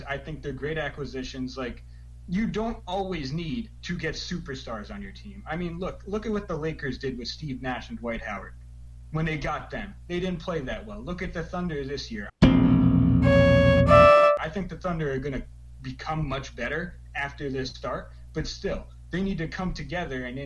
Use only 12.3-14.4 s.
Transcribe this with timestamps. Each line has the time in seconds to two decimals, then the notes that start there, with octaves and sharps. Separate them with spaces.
12.42 E1 A#1 C4
13.25 C#5
13.88 D5 E5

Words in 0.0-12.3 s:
I think they're great acquisitions. Like you don't always need to get superstars on your team. I mean, look look at what the Lakers did with Steve Nash and Dwight Howard when they got them. They didn't play that well. Look at the Thunder this year.